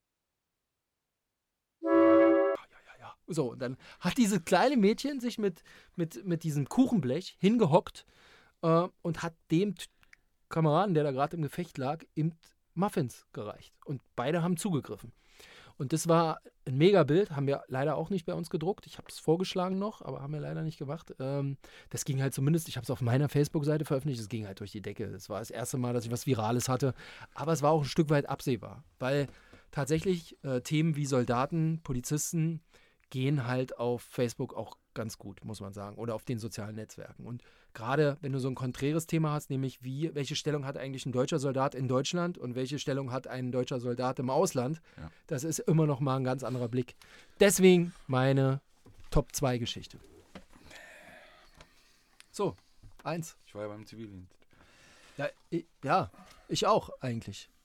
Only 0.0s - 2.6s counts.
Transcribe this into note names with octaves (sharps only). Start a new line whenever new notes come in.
E4 G4 C#5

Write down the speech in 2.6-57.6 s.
So, und dann hat dieses kleine Mädchen sich mit, mit, mit diesem Kuchenblech hingehockt äh, und hat dem Kameraden, der da gerade im Gefecht lag, eben Muffins gereicht. Und beide haben zugegriffen. Und das war ein Megabild, haben wir leider auch nicht bei uns gedruckt. Ich habe es vorgeschlagen noch, aber haben wir leider nicht gemacht. Ähm, das ging halt zumindest, ich habe es auf meiner Facebook-Seite veröffentlicht, es ging halt durch die Decke. Das war das erste Mal, dass ich was Virales hatte. Aber es war auch ein Stück weit absehbar, weil tatsächlich äh, Themen wie Soldaten, Polizisten gehen halt auf Facebook auch ganz gut, muss man sagen, oder auf den sozialen Netzwerken. Und gerade wenn du so ein konträres Thema hast, nämlich wie, welche Stellung hat eigentlich ein deutscher Soldat in Deutschland und welche Stellung hat ein deutscher Soldat im Ausland, Ja. das ist immer noch mal ein ganz anderer Blick. Deswegen meine Top 2 Geschichte. So, eins. ich war ja beim Zivildienst. Ja, ich, ja, ich auch eigentlich.